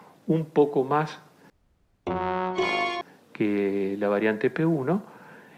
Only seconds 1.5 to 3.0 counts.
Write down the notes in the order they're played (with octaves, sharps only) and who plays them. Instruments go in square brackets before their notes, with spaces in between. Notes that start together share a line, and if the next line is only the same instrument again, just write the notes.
[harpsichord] F2 [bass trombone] F#3
[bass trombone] G#1 [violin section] F4 C#6 [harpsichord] F#4 B5